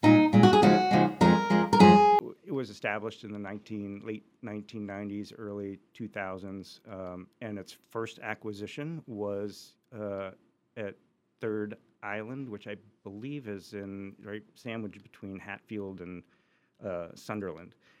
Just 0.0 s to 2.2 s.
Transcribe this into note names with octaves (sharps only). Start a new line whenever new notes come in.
A#2 G#3 D#4
A#2 G#3
F#4
G#4
D#2 C#3 F3 G#3 F#4
D#2 C#3 F3 G#3
F2 F3 G#3 A#4
F2 F3 G#3
A#4
F#2 F3 G#3 G#4